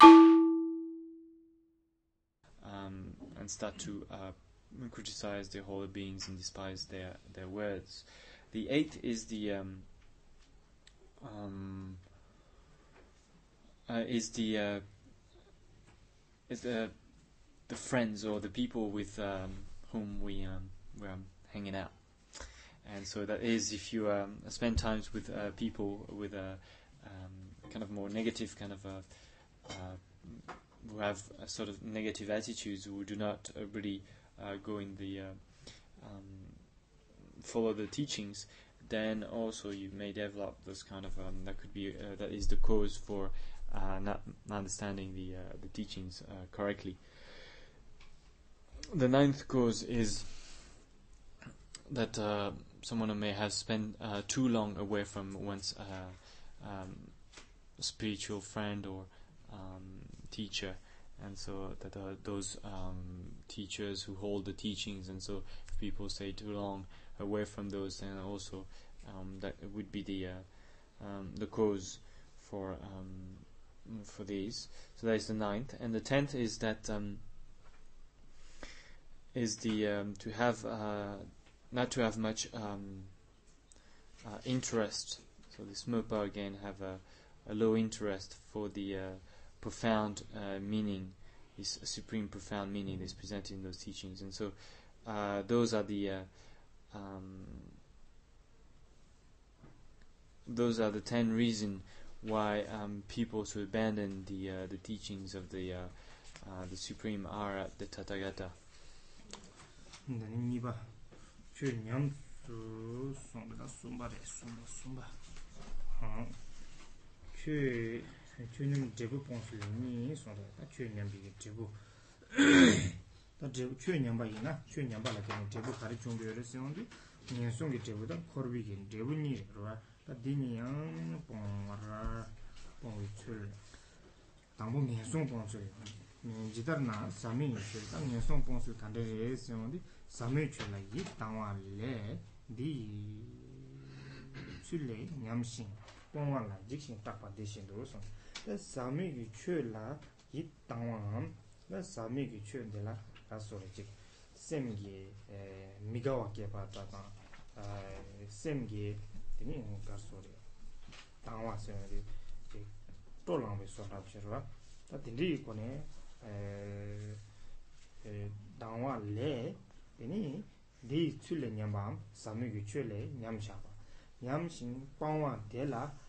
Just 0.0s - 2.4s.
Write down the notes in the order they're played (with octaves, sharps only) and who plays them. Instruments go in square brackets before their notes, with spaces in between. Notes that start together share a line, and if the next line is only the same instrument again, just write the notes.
[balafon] E4 A5 D6